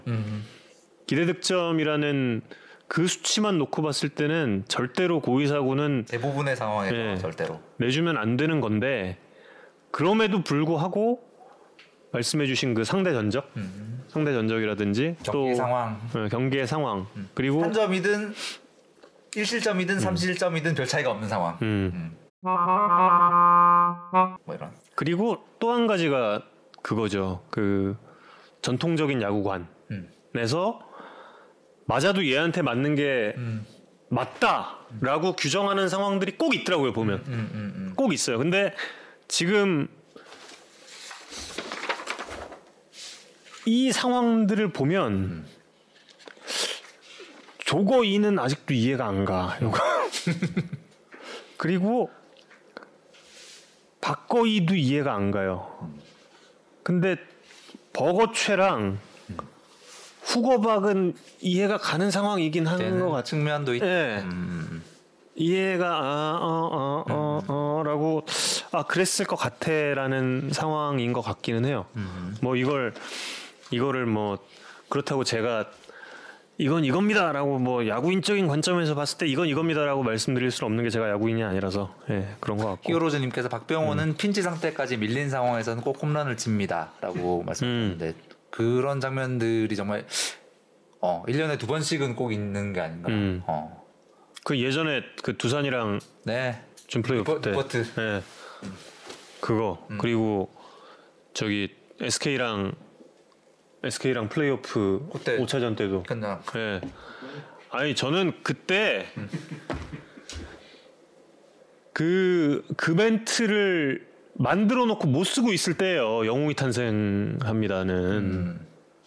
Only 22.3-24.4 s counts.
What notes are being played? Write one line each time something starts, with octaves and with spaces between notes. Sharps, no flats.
F#3
F3
F#3
G#3
F3
F#3
F3
F3
F3
F#3